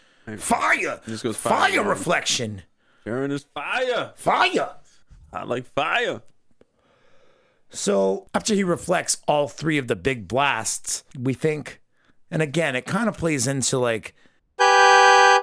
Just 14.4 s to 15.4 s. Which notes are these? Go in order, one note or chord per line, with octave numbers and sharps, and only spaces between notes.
G4 B4 G#5 G6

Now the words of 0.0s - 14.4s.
Fire! This goes fire, fire. reflection. Aaron is fire. Fire. I like fire. So after he reflects all three of the big blasts, we think, and again, it kind of plays into like,